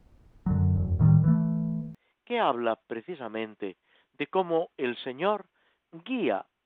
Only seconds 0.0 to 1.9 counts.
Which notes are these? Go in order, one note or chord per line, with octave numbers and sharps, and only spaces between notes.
F#2 D3 F#3
E1 F#2
A2 D#3 F#3 G3
E3 A3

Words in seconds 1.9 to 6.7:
que habla precisamente de cómo el Señor guía